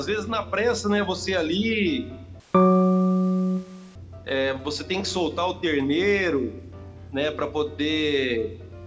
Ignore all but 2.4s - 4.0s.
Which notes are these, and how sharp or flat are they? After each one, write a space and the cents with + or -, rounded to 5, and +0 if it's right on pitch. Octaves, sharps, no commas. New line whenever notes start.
F#3 +0 D6 +10